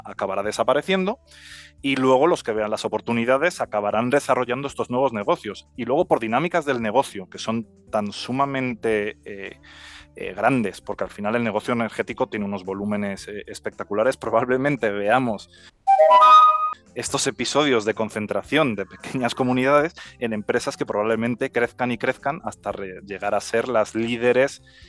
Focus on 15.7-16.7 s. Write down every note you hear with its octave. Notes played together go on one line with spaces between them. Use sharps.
G5
D#5
B5
D#6